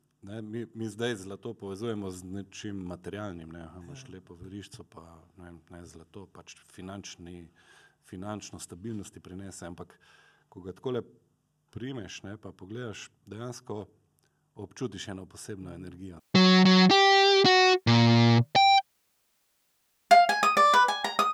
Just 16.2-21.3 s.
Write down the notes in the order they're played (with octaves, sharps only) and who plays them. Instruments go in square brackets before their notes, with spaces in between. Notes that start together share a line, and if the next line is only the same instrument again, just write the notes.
[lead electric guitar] F#3
F#3
G4
F#4
A#2
G5
[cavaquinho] F5
G#5
D#6
D5
B4
G#5
A#5
D#6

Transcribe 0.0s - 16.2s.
ne, mi, mi zdaj zlato povezujemo z nečim materialnim, ne imaš lepo veriščo, pa ne, vem, ne zlato, pač finančni, finančno stabilnosti prinese, ampak ko ga takole primeš, ne, pa pogledaš, dejansko občutiš eno posebno energijo.